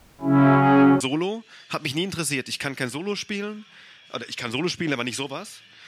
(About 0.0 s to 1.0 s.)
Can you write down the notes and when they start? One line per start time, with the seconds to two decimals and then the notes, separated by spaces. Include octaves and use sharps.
0.21 C#3 F#3 C#4 E4
0.50 G#4